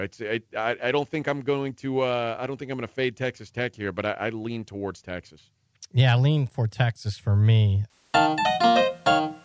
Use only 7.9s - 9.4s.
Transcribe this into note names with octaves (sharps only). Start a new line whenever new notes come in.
D#3 F5 A5
A5
D#5 F#5
A#3 F4
C5 D#5
D#3 C#5 F5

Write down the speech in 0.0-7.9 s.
It's, I, I don't think I'm going to uh, I don't think I'm going to fade Texas Tech here, but I, I, lean towards Texas. Yeah, I lean for Texas for me.